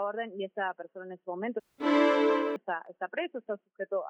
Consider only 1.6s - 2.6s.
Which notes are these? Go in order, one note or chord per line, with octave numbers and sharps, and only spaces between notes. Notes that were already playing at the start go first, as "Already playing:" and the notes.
D4 E4 A4 C5